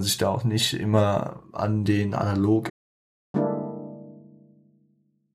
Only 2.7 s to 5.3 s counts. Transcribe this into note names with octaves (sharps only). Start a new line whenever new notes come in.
D3 G3 G#3 A#3 D4 E4